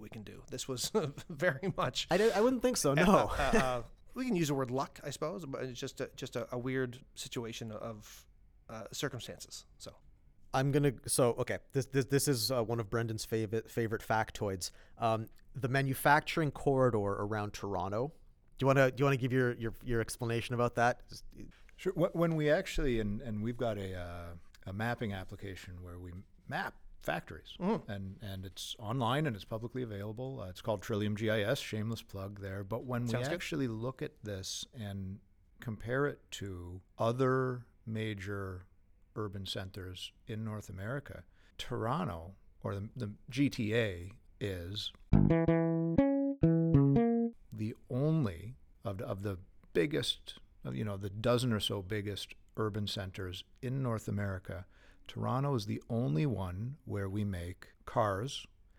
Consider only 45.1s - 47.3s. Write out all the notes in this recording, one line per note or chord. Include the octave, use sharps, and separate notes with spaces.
G1
E3
E3
C#4
E3
C#3
A#3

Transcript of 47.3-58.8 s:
the only of the, of the biggest, you know, the dozen or so biggest urban centers in North America. Toronto is the only one where we make cars